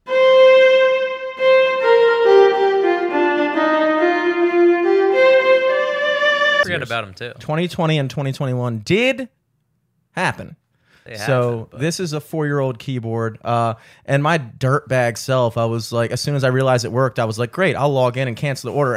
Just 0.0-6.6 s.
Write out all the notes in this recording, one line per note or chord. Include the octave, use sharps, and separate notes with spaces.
C5
C5
A#4
G4
G4
F4
D4
D#4
F4
F4
G4
C5
C5
D5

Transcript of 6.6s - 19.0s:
forget years. about them too. 2020 and 2021 did happen. They so this is a four-year-old keyboard, uh, and my dirtbag self. I was like, as soon as I realized it worked, I was like, great, I'll log in and cancel the order.